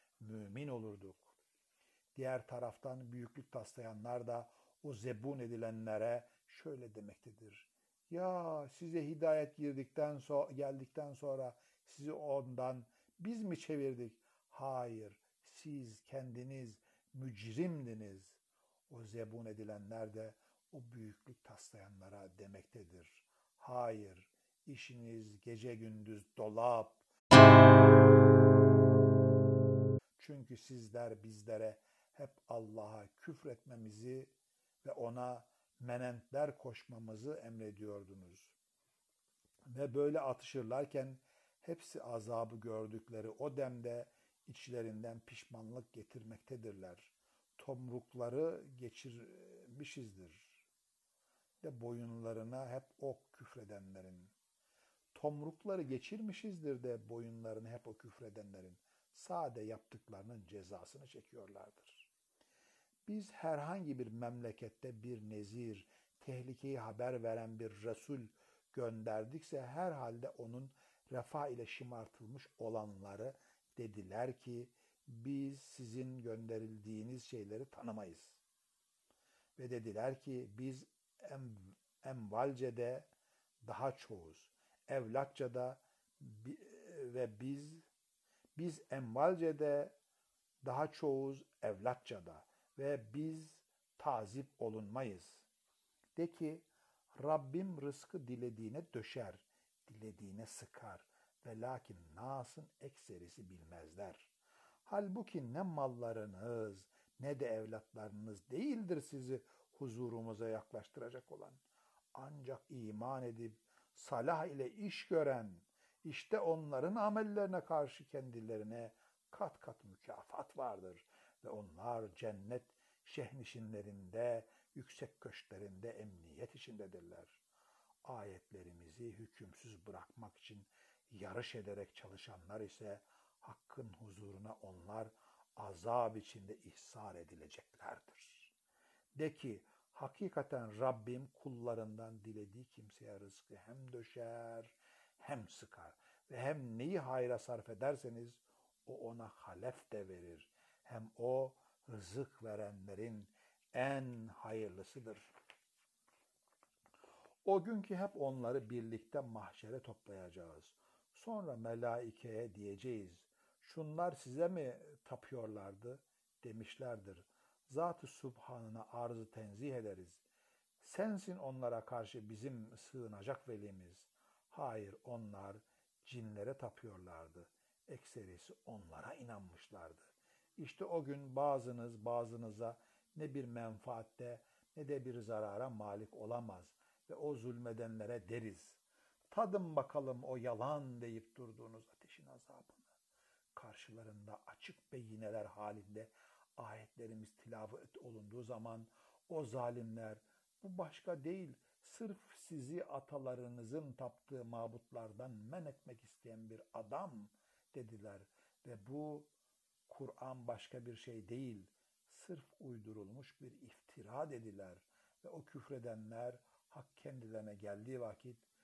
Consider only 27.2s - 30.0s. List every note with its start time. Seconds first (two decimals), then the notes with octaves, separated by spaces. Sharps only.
27.31 G#2 C3 E4